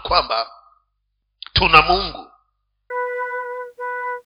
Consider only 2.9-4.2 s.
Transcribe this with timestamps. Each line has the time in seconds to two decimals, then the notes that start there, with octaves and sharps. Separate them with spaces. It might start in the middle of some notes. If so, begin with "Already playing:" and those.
Already playing: B4
3.77 B4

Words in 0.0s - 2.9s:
kwamba tuna mungu